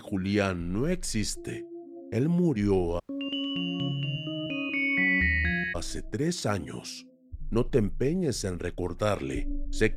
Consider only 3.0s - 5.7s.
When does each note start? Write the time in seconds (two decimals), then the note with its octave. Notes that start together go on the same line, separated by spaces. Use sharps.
3.09 C#4
3.21 F7
3.32 C#4 F#7
3.44 F#7
3.56 F3 F7
3.80 C#3 F#7
4.03 D#3 F7
4.27 D#4
4.50 C#4 D#7
4.73 C#4 C#7
4.97 F#3 B6
5.20 D#2 A#6
5.44 F3 G#6